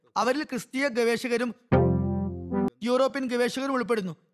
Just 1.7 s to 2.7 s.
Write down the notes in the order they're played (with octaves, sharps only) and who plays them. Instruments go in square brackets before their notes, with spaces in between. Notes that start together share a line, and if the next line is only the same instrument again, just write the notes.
[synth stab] F2 C3 F3 [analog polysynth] G3
[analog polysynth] G3 B3